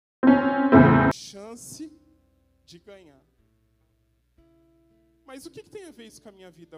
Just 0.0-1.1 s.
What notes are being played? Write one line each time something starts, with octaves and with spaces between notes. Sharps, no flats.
C4 C#4
E2 A2 C#3 A3 C4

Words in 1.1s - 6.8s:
chance de ganhar. Mas o que, que tem a ver isso com a minha vida